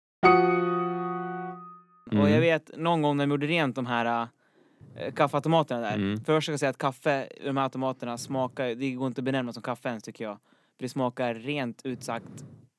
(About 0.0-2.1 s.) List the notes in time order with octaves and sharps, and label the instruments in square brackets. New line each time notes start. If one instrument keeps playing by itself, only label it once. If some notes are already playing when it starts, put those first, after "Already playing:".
[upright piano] F3 F#4 F#5 D#6 C#7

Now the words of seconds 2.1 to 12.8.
Och Mm. jag vet någon gång när de gjorde rent de här äh, kaffeautomaterna där. Mm. Först ska jag säga att kaffe de här automaterna smakar, det går inte att benämna som kaffe ens tycker jag. För det smakar rent ut sagt